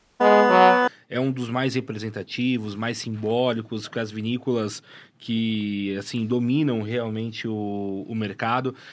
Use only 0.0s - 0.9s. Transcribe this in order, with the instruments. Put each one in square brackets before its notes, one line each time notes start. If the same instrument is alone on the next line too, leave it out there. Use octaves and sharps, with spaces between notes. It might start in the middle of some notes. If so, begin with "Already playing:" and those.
[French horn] G#3 [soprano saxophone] B3
[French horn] F#3